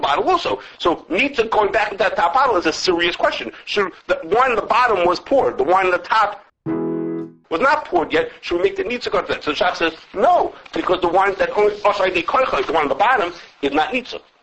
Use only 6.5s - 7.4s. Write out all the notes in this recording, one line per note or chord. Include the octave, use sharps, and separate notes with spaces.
E3 G#3 B3 E4 F#4 G#4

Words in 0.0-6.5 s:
bottle also. So Nitza going back into that top bottle is a serious question. Should the wine in the bottom was poured, the wine in the top